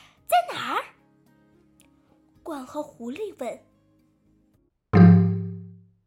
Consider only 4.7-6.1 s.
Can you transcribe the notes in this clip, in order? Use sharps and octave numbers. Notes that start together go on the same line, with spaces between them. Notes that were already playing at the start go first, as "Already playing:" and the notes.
G#2 F3 G4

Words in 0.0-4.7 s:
在哪儿？鹳和狐狸问。